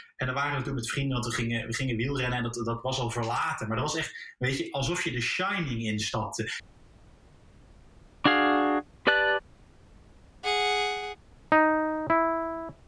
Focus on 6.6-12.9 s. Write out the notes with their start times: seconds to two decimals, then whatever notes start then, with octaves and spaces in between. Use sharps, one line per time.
8.25 D4 F#4 G#4 F5
9.07 G4 B4 D5 A5 F#6
10.44 G#4 F#5
11.52 D#4
12.10 E4